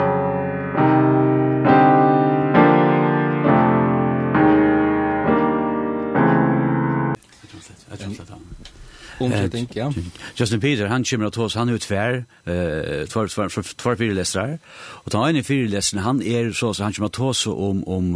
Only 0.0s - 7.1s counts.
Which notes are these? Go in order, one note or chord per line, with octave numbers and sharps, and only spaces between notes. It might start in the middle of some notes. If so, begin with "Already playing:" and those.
Already playing: F2 C#3 F#3
C3 D#3 G3
D3 G3 C4 D#4 G4
D3 F3 A#3 D4 G4
F2 C3 F3 A3 D4
D#2 D#3 G#3
D#3 G3 A#3 D4
C#2 C#3 E3 A3 C4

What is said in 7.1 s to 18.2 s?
Jag tror slett. Jag ja. Justin Peter, han kommer att oss, han är ju tvär, eh, tvär, tvär, tvär, tvär fyra. Och den ene fyra läsaren, han är så, så han kommer att oss om, om